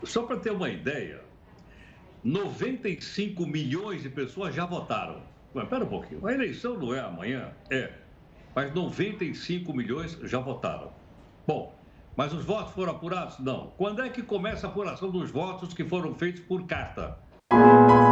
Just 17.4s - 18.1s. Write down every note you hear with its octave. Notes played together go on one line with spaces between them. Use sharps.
A#2 G#3 B3 G#5 B5
G#5 B5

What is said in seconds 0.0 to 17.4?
Só para ter uma ideia, 95 milhões de pessoas já votaram. Mas espera um pouquinho, a eleição não é amanhã? É. Mas 95 milhões já votaram. Bom, mas os votos foram apurados? Não. Quando é que começa a apuração dos votos que foram feitos por carta?